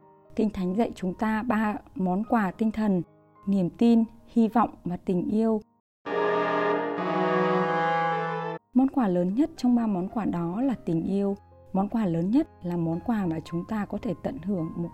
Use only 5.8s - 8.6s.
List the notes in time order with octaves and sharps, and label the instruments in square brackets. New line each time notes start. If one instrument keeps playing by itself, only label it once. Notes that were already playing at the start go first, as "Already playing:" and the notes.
[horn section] C3 F3 G#3 [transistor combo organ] D4 G#4 A#4
[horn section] E3 [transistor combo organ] F#3 D#4
[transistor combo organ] C5
A4